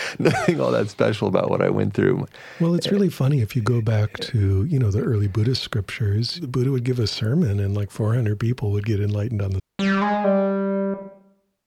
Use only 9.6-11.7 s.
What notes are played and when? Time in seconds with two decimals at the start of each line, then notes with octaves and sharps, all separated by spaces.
9.79 G3
10.01 G#3
10.24 G3